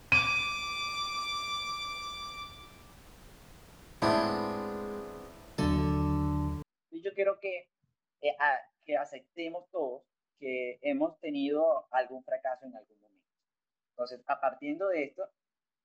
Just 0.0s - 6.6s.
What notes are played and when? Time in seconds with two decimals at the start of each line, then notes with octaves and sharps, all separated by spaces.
0.12 D6 D#7
4.02 A2 G#3 B3 C4 D4
5.58 D#2 D3 F#3 A4